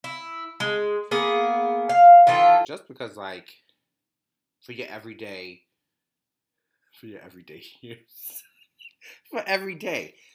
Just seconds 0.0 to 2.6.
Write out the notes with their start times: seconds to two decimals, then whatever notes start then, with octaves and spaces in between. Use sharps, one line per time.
0.04 E4
0.60 G#3
1.11 A#3 B3 G#4
1.89 F5
2.27 D#3 E3 F4 A4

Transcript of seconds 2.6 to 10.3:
just because, like, for your everyday, for your everyday use, for every day.